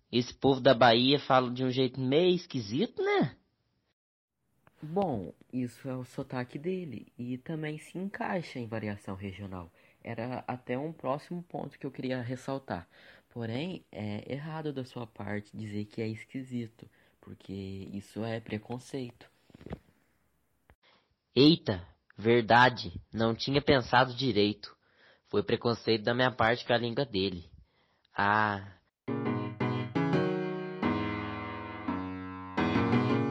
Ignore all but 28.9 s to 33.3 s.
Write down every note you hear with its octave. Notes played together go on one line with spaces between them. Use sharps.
A#2 C#3
G#2 B2
G#2 B2
C#3 E3
D#3 F#3
E2 G#2
F#2
E2 G#2
F#2 A#2
G#2 B2
A#2 C#3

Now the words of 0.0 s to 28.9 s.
Esse povo da Bahia fala de um jeito meio esquisito, né? Bom, isso é o sotaque dele e também se encaixa em variação regional. Era até um próximo ponto que eu queria ressaltar. Porém, é errado da sua parte dizer que é esquisito, porque isso é preconceito. Eita, verdade, não tinha pensado direito. Foi preconceito da minha parte com a língua dele. Ah,